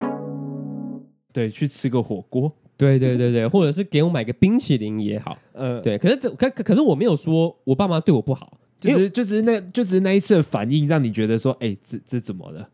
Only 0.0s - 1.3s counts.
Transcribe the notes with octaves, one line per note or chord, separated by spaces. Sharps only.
D3 G#3 B3 C#4